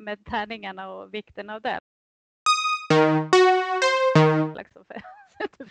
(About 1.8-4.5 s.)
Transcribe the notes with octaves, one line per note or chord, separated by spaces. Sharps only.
D#6
D#3
F#4
C5
D#3